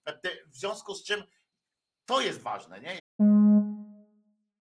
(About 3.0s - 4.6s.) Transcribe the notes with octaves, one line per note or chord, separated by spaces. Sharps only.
G#3